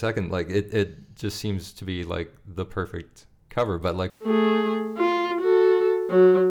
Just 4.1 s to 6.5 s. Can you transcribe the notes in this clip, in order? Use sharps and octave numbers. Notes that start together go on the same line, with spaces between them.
A3 G#4
F4
F#4 A4
F#3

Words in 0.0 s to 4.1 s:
second, like it, it just seems to be like the perfect cover. But like